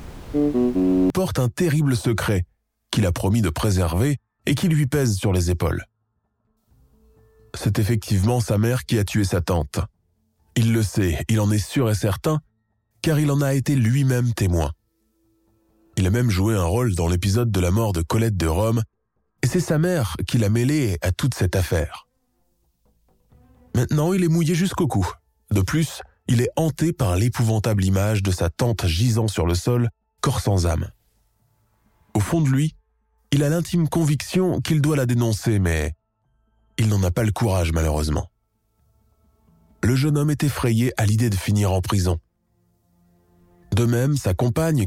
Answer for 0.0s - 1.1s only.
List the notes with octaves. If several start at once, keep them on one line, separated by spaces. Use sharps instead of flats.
D3
B2
F#2